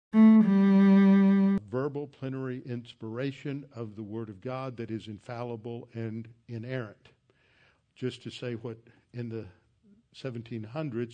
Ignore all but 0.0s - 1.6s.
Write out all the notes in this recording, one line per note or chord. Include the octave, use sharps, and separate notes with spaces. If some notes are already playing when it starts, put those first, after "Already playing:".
A3
G3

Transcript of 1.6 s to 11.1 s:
verbal plenary inspiration of the Word of God that is infallible and inerrant. Just to say what in the 1700s